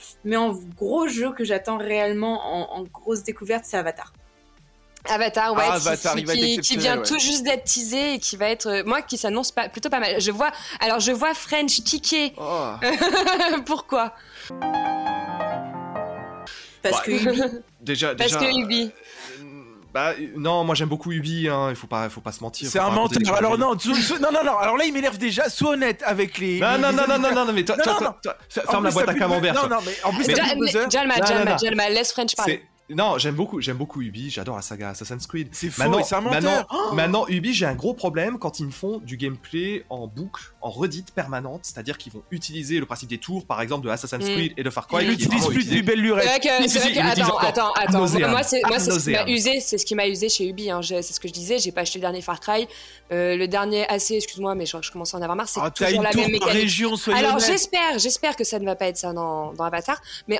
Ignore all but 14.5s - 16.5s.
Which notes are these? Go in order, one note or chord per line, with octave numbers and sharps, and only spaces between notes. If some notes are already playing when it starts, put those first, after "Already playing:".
Already playing: F3 C4
D#4 G5
G#5
D#4 G5
G2 G#5
F3
D#5
C3 F5
F3
F2 D#5
F2